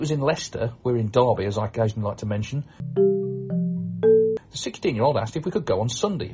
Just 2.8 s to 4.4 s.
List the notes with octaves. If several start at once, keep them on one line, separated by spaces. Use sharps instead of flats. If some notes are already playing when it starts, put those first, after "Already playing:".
Already playing: C3 E3
G3 G4
C3
F3
A2
A#3 A4